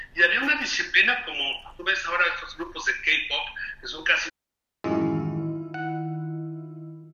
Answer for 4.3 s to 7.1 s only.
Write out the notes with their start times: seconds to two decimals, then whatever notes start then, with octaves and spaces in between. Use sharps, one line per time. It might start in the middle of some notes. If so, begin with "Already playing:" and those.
4.84 A1 F#2 D#3 G#3 E4 F4
5.74 F#5